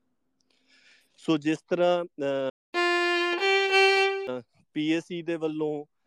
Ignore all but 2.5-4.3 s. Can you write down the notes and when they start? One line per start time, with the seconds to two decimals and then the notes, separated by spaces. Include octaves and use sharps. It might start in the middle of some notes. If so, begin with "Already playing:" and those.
2.75 F4
3.40 G4
3.71 G4